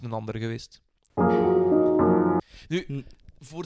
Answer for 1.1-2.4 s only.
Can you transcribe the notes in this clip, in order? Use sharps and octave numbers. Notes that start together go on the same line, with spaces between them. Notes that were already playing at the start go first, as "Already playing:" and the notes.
F#2 F3 A#3 G#4
G#4
F#4
D#4
F#2 F3 A#3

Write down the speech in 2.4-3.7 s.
Nu, Hm. voor